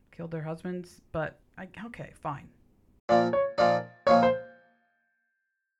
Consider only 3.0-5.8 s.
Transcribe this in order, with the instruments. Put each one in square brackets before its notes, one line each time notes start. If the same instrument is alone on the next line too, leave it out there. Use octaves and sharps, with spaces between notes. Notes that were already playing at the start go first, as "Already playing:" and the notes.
[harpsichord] A#2 F3 A#3 [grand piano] D5
[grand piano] C#5
[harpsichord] A#2 F3 A#3 D#4 [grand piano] D5
[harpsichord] A#2 F3 A#3 D#4 [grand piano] C#5
[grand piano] C5